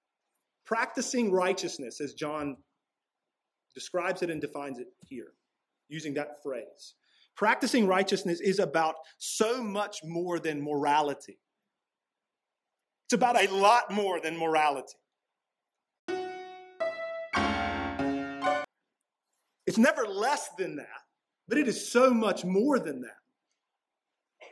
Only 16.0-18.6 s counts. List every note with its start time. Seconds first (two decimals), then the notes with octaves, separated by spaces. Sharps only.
16.08 F#4
16.80 E5
17.33 F1 C#2 F5 C#6 G6 C#7
17.99 C#3
18.42 D5 F#5 C6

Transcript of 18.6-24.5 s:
It's never less than that, but it is so much more than that.